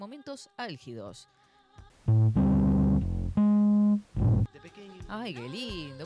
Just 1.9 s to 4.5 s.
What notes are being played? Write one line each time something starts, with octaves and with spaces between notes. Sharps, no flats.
A2
D2 G3 C4
F1
G#3
A1 G2 A#2